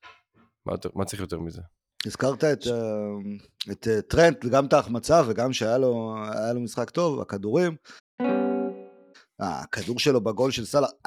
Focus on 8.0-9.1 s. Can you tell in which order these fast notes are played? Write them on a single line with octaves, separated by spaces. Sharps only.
B3 C#4 G3